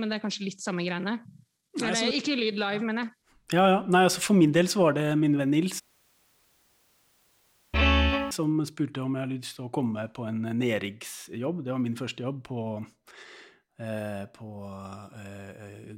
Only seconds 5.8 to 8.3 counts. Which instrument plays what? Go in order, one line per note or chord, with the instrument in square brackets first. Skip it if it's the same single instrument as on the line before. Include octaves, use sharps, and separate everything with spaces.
[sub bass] D2 [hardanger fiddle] A3 C#4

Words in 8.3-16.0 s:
som spurte om jeg hadde lyst til å komme på en nedriggsjobb. Det var min første jobb på eh, på eh,